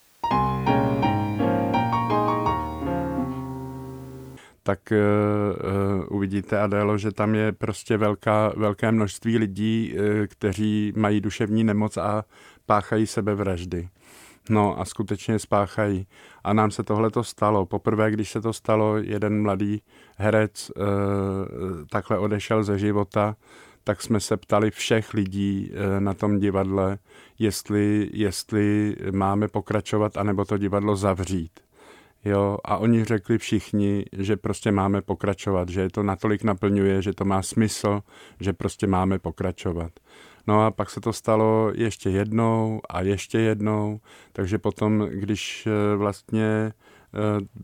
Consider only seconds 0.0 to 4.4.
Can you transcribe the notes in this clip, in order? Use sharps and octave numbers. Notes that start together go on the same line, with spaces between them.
A#5
C2 G#5 C6
A#2 G#3 C#4 G5 A#5
G#2 G5 A#5
F3 A#3 C#4
A#2 G5 A#5
A#5 C#6
G#3 D#4 G#5 C6
A#5 C#6
D#2 A#5 C#6
C#3 F3
C3